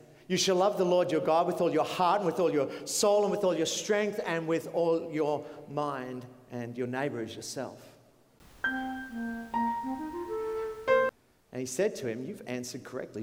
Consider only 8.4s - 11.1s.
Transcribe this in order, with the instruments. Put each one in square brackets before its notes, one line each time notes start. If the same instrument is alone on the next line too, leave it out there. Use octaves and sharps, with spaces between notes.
[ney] C4 [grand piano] G6
[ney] A#3
[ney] A#3 [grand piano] A#5
[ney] C4
D#4
F4
A4
[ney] A#4 [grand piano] C5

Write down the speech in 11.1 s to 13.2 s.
And he said to him, You've answered correctly.